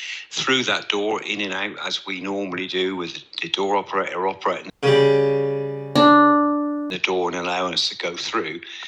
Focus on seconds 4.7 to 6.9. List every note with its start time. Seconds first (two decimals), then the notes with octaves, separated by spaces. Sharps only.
4.83 C#3 G3
5.95 D4